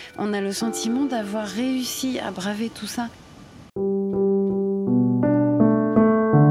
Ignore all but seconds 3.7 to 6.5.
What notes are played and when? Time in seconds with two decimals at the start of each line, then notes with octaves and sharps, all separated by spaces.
3.76 G3
4.13 G3
4.50 G3
4.87 B2
5.23 D4
5.60 A3
5.96 A3
6.33 D3